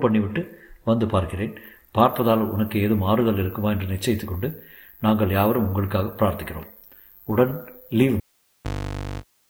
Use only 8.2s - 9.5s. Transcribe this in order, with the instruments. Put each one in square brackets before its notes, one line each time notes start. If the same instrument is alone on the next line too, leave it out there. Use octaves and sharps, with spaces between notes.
[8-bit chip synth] G1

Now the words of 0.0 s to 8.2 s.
பண்ணிவிட்டு வந்து பார்க்கிறேன். பார்ப்பதால் உனக்கு ஏதும் ஆறுதல் இருக்குமா என்று நிச்சயித்து கொண்டு நாங்கள் யாவரும் உங்களுக்காக பிரார்த்திக்கிறோம். உடன் லீவ்